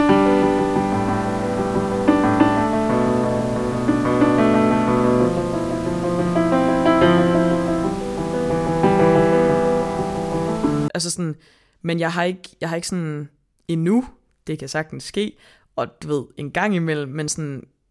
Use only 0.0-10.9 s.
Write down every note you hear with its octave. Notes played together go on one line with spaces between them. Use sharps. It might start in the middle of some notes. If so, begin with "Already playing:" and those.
Already playing: D4
G3
B3
G3
G3
G3
A2
A2
B3
B3
G3
G3
B3
D4
A2
D4
A3
A3
B2
B2
B2
B2
B2
B2
D4
B2
D4
A3
A3
A3
B2
B2
F3
F3
E4
E4
F3
F3
F3
E4
C4
E4
E4
F3
F3
E4
F3
E4
G3
B3
E3
B3
E3
E3
G3
E3
E3
B3
E3
B3
B3
G3
E3
E3
A3
D3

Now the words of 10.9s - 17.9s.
Altså sådan, men jeg har ikke, jeg har ikke sådan endnu, det kan sagtens ske, og du ved, en gang imellem, men sådan